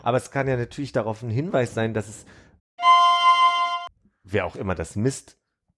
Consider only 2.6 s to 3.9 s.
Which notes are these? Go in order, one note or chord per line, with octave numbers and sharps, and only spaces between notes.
F5 C6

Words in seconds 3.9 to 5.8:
wer auch immer das misst,